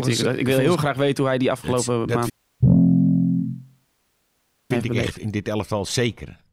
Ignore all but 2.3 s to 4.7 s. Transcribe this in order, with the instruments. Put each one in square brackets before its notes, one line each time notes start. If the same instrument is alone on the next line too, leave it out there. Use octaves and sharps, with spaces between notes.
[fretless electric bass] C3 F3 A3 C4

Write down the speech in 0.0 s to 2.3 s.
Volgens- ik, ik wil heel graag weten hoe hij die afgelopen Dat, maand dat vind